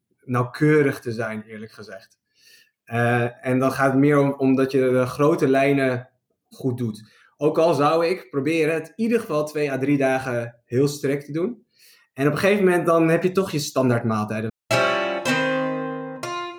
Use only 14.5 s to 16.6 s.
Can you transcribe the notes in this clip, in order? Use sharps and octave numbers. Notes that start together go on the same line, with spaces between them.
F3 G3 C#4 E4
D#3 C4 B4 C5
F4